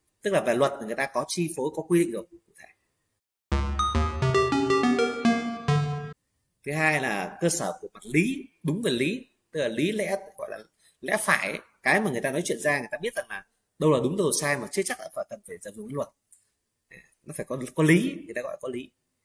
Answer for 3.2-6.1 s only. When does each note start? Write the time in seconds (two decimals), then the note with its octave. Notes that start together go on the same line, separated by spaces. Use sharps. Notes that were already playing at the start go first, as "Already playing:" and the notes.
3.52 C#2
3.79 D#6
3.95 D#2
4.22 C3
4.34 G4
4.52 C#4
4.70 G4
4.83 B3
4.99 A#4
5.25 A#3
5.68 D3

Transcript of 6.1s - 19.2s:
Thứ hai là cơ sở của mặt lý đúng về lý tức là lý lẽ gọi là lẽ phải ấy. cái mà người ta nói chuyện ra người ta biết rằng là đâu là đúng đâu là sai mà chưa chắc là phải cần phải dùng dụng luật. Nó phải có có lý người ta gọi là có lý